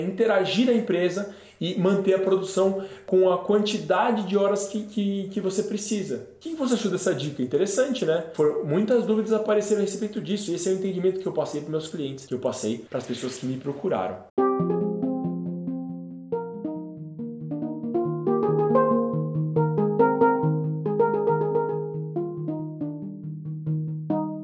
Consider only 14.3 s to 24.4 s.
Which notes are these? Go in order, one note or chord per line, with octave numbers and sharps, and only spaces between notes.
C4 G4
F3
G#4
G#3
C4
F3
F3
C4
F3
C4
F3 A#4
G#3
D#4
F3
D#3
A#3
D#3
D4
A#3 D#4
A#3
F4
D#3
A#3 G4
G#4
D#3
G#4
A#3
C5
A#3
D#3
D#3
D#3 A#4
G#3 G#4
C4 A#4
C4 A#4
D#3
D#3
G#3 G#4
A#4
G#3
G#4
D#3 A#4
G#4
C4 A#4
D#3 G#4
D#3
G3 F4
D#3
D#4
D#3
D#3 D4
G3
D#3
D#3
D#3
D#3
G3 D#4